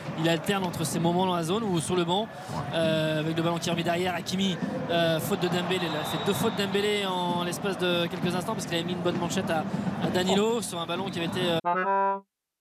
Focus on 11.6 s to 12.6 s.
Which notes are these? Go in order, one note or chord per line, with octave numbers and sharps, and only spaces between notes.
F3
F#3
G3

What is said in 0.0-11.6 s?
il alterne entre ces moments dans la zone ou sur le banc euh, avec le ballon qui revient derrière. Hakimi, euh, faute de Dembélé, il a fait deux fautes Dembélé en l'espace de quelques instants parce qu'il avait mis une bonne manchette à, Danilo sur un ballon qui avait été